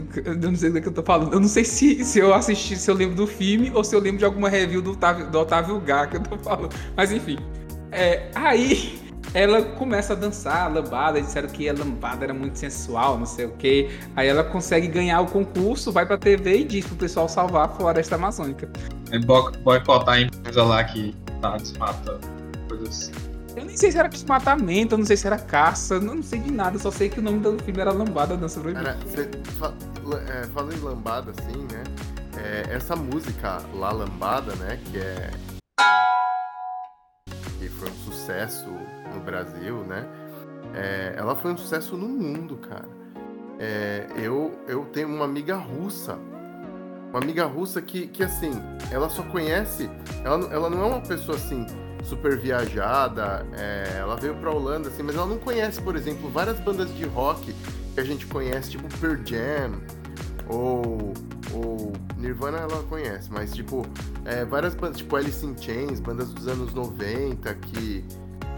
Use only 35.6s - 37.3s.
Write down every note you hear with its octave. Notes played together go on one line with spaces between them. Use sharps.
F#5 G#5 B5 F6